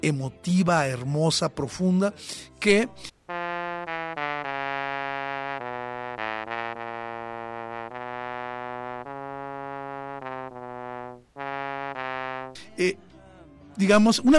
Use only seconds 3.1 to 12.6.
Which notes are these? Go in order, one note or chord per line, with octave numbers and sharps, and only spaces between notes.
F3
E3
D3
C#3
B2
A2
A#2
A#2
B2
C#3
C3
B2
C#3
C3